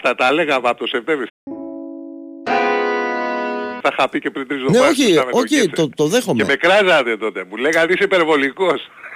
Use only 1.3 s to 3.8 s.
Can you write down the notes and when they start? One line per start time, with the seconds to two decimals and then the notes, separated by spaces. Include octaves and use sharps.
1.47 C#4 E4
2.47 G#3 B3 D#4 F4 B4 C5 G5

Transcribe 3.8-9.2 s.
Τα είχα πει και πριν τρεις Ναι, εβδομάδες όχι, που ήταν με τον όχι, Κέφε. το, το δέχομαι. Και με κράζατε τότε. Μου λέγατε είσαι υπερβολικός.